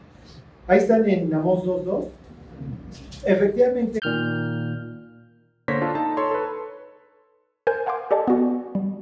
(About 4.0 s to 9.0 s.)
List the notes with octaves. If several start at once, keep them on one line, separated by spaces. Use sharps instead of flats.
A#2 D#3 F6 G6
D3 A#3 C5 C#5 A#6 B6
D4 F4 A4
D#4 A5
A4 C#5 C6
A4 B4
A#4 C5 G#5 G6
F5 F#5 G#5 C6 D6
G4 A4 D5 D#5 G#5 A5
B3 F#4
G3